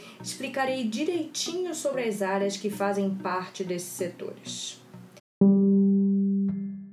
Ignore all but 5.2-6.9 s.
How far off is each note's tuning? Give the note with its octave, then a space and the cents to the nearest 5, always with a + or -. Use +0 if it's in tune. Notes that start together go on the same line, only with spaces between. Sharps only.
G3 +10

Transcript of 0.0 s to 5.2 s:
Explicarei direitinho sobre as áreas que fazem parte desses setores.